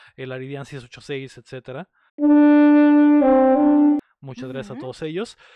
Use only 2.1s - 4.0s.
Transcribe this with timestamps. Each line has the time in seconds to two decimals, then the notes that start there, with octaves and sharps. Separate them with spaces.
2.21 D4
3.22 C4
3.56 D4